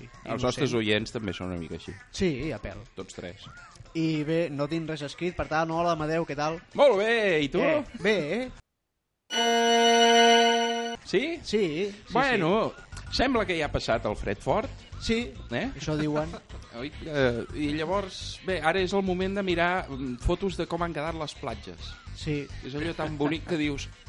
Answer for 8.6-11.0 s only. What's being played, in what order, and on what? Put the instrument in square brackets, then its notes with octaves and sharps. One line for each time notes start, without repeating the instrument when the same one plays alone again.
[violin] A#3 F#6